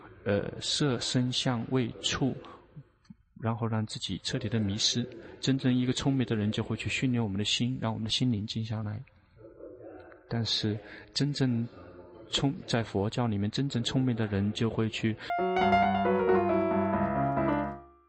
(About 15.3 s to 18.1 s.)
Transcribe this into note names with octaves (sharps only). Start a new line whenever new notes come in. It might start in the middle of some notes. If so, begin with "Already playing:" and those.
Already playing: F5
F#3
F#5
G2 F5
F5
G2 F#5
F5
F#3 B4
A#4
G2 F#4
F4
F#3 E4
G2
C#2
C#3
C#2 E4
D4